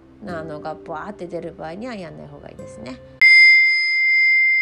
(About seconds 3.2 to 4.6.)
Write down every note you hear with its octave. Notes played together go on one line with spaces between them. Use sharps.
C7